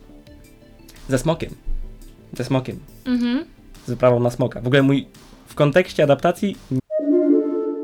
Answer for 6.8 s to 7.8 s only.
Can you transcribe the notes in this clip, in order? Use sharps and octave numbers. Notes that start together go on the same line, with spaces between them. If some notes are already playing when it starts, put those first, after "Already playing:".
D#5
D4
F4
D4
A4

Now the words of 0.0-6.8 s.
ze Smokiem. Ze Smokiem. Mhm. Z wyprawą na Smoka. W ogóle mój... W kontekście adaptacji